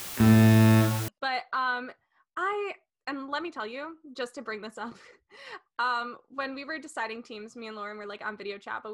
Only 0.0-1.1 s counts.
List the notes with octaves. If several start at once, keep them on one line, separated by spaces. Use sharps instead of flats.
A2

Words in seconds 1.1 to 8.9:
But um, I and let me tell you, just to bring this up, um, when we were deciding teams, me and Lauryn were like on video chat, but